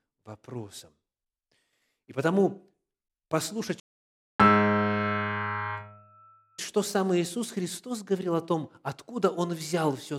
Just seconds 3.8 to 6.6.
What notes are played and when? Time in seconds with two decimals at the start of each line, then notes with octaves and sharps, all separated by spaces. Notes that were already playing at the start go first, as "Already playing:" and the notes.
4.40 G#2 E6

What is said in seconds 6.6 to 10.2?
что сам Иисус Христос говорил о том, откуда Он взял все